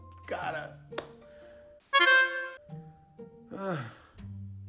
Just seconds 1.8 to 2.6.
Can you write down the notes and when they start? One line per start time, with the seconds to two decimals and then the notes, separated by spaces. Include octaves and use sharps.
1.94 C#5
2.00 F4
2.06 C5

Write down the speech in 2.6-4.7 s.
Ah,